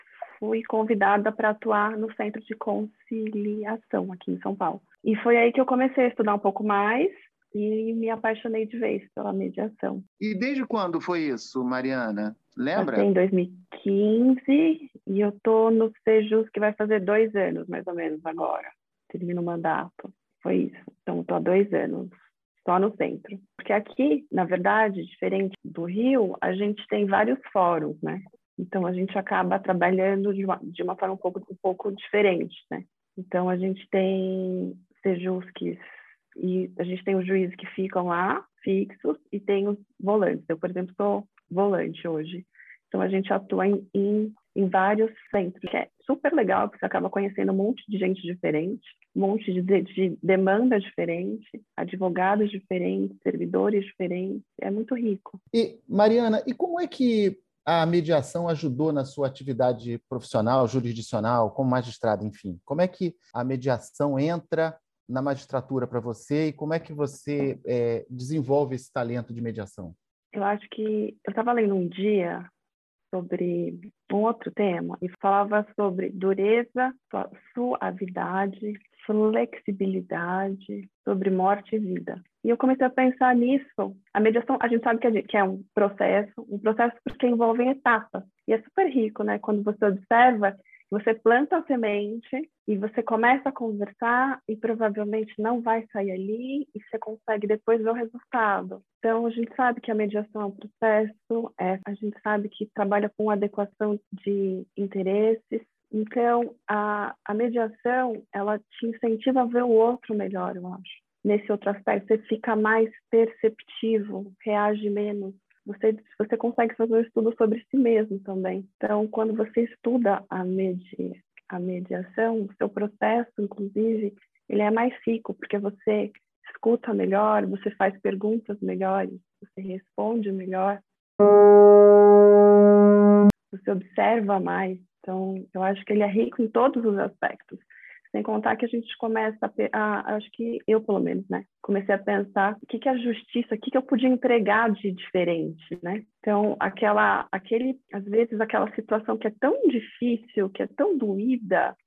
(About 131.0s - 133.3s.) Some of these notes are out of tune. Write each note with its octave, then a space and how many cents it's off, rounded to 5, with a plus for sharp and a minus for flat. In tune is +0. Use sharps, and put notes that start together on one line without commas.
G#3 -20